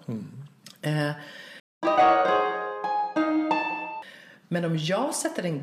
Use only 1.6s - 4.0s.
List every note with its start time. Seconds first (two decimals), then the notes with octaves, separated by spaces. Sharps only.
1.83 E4 G4 D#5
1.97 A#4 C#5 D#5 F#5
2.25 G#4 C5
2.84 G#5
3.16 D#4 F5
3.51 A5